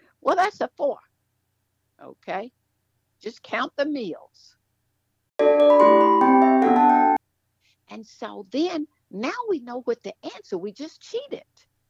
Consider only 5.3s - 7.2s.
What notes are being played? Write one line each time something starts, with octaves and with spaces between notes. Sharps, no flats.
D4 F#4 A4 D5
D5
B5
A3 E4 G4 C6
B5
C4 G4 G5
E5
B3 D4 F#4 A4 F#5
A5
G5